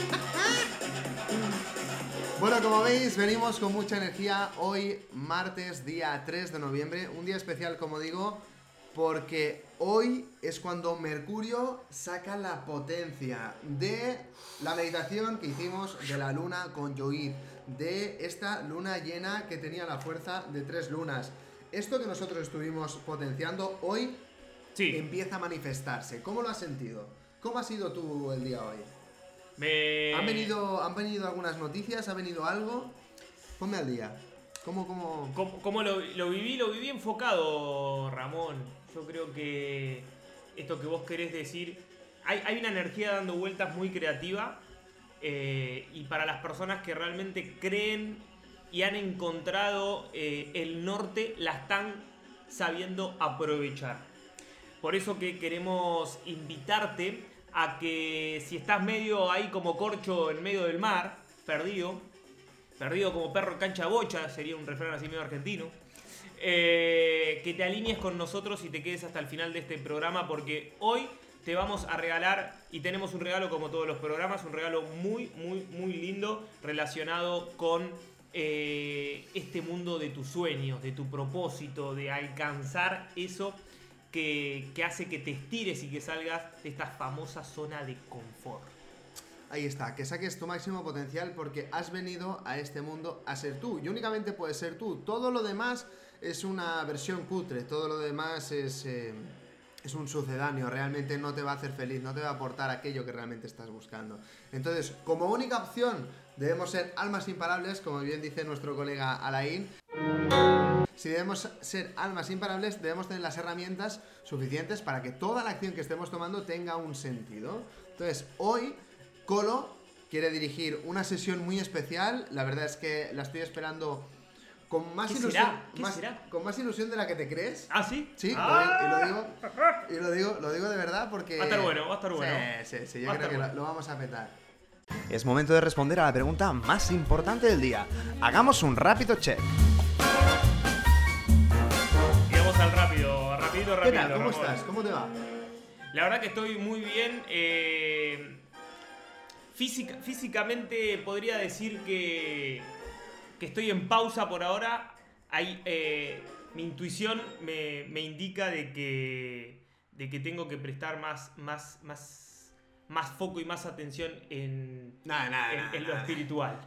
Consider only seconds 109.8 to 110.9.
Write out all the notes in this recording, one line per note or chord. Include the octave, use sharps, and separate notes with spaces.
F#2 D3 E3 D#4 A#4
F#3 B3 C#4 C5 C#5